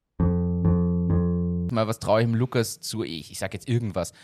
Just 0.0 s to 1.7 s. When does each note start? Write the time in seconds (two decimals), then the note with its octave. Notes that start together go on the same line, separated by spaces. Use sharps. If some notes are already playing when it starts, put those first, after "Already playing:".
0.20 F2
0.65 F2
1.10 F2